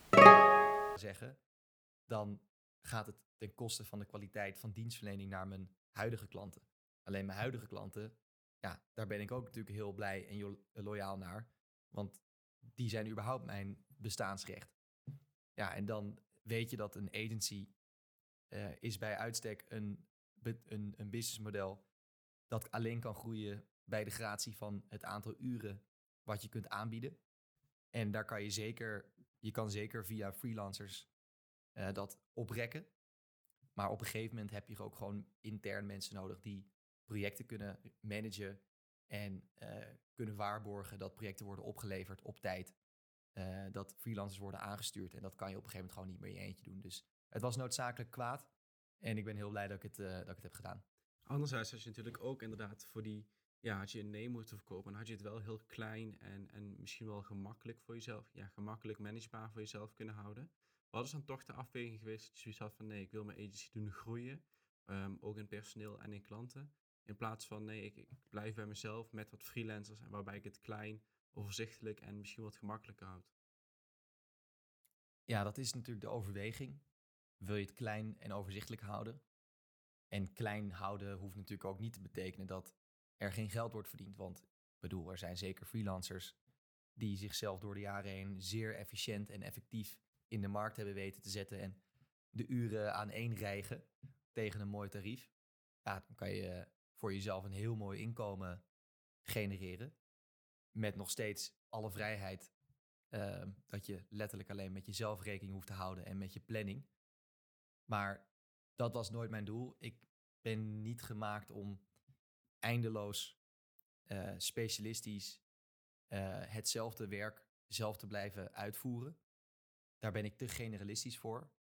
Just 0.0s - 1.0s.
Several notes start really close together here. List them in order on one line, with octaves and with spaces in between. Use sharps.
E5 C#5 D#5 G#4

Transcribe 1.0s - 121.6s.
zeggen, dan gaat het ten koste van de kwaliteit van dienstverlening naar mijn huidige klanten. Alleen mijn huidige klanten, ja, daar ben ik ook natuurlijk heel blij en loyaal naar. Want die zijn überhaupt mijn bestaansrecht. Ja, en dan weet je dat een agency eh, is bij uitstek een, een, een businessmodel dat alleen kan groeien bij de gratie van het aantal uren wat je kunt aanbieden. En daar kan je zeker, je kan zeker via freelancers eh, dat oprekken. Maar op een gegeven moment heb je ook gewoon intern mensen nodig die projecten kunnen managen en eh, kunnen waarborgen dat projecten worden opgeleverd op tijd. Eh, dat freelancers worden aangestuurd. En dat kan je op een gegeven moment gewoon niet meer in je eentje doen. Dus het was noodzakelijk kwaad. En ik ben heel blij dat ik het, eh, dat ik het heb gedaan. Anderzijds had je natuurlijk ook inderdaad voor die, ja, had je een nee moeten verkopen, dan had je het wel heel klein en, en misschien wel gemakkelijk voor jezelf, ja, gemakkelijk managebaar voor jezelf kunnen houden. Wat is dan toch de afweging geweest dat je zoiets had van nee, ik wil mijn agency doen groeien, ehm, ook in personeel en in klanten, in plaats van nee, ik, ik blijf bij mezelf met wat freelancers en waarbij ik het klein, overzichtelijk en misschien wat gemakkelijker houd. Ja, dat is natuurlijk de overweging. Wil je het klein en overzichtelijk houden? En klein houden hoeft natuurlijk ook niet te betekenen dat er geen geld wordt verdiend. Want ik bedoel, er zijn zeker freelancers die zichzelf door de jaren heen zeer efficiënt en effectief in de markt hebben weten te zetten en de uren aan één rijgen tegen een mooi tarief. Ja, dan kan je voor jezelf een heel mooi inkomen genereren. Met nog steeds alle vrijheid eh, dat je letterlijk alleen met jezelf rekening hoeft te houden en met je planning. Maar dat was nooit mijn doel. Ik ben niet gemaakt om eindeloos eh, specialistisch eh, hetzelfde werk zelf te blijven uitvoeren. Daar ben ik te generalistisch voor.